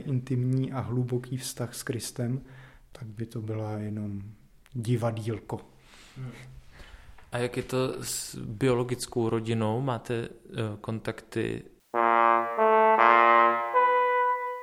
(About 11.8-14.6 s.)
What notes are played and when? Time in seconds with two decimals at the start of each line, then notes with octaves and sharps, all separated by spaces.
11.94 A#2
12.58 A3
12.98 A#2
13.75 B4